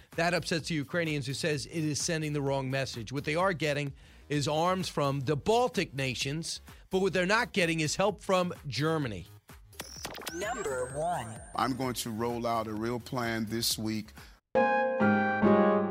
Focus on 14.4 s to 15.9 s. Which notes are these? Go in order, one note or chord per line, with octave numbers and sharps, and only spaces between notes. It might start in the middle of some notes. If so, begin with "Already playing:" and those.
A#3 C5 G#5
G#2 G4 G5 F6
G#2 G3 G#3 F4 G4 C#5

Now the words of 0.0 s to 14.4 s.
That upsets the Ukrainians, who says it is sending the wrong message. What they are getting is arms from the Baltic nations, but what they're not getting is help from Germany. Number one. I'm going to roll out a real plan this week